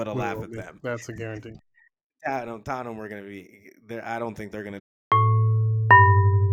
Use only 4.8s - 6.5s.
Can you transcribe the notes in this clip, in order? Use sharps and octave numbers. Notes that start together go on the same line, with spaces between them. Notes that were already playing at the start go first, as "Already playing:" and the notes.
A2
G2